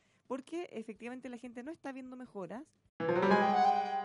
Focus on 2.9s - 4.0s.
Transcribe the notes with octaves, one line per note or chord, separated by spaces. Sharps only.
E3
F3
F#3
G3
G#3 G#5
G5
F#5
G5